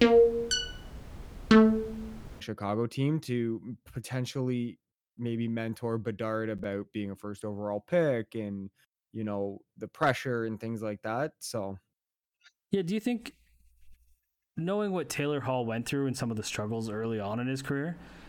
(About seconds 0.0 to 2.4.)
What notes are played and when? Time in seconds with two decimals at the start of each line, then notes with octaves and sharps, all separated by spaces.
0.01 A#3
0.51 F#6
1.51 A3